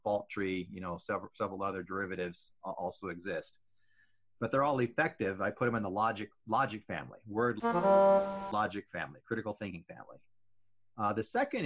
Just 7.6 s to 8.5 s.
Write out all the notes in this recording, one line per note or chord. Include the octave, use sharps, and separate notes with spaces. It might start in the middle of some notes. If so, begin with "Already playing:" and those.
A#3
F3
G3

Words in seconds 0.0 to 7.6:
fault tree, you know, several, several other derivatives also exist. But they're all effective. I put them in the logic, logic family, word